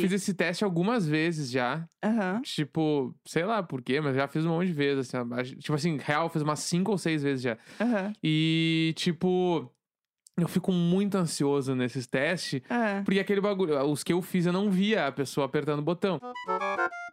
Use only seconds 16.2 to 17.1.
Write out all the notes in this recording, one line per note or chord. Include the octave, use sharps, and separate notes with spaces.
B3
B5
F#3 A4
G3 G#5 C#6 D6
F4 A#4 C5 F#5
F5